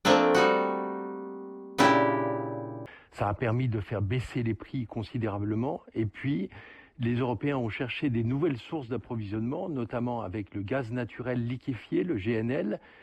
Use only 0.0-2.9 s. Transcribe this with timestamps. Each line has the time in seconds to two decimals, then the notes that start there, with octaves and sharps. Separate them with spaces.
0.05 F3 A3 A#3 C4 D4
0.35 G3 D#4 F#4
1.78 A#2 C#3 D4 E4 G4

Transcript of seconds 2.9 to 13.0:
ça a permis de faire baisser les prix considérablement. Et puis les Européens ont cherché des nouvelles sources d'approvisionnement, notamment avec le gaz naturel liquéfié, le GNL,